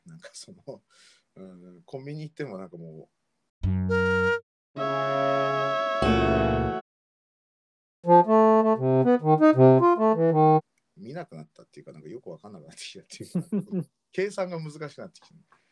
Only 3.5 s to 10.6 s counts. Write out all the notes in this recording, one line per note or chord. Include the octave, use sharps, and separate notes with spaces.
F#2
A#4
C#3 C#5 E5
C#2 A#2 C#3 E3 A3 A#3 F#4
F3
A3
A3
C3
B3
D#3
D#4
C3
F4
A3
E3
D#3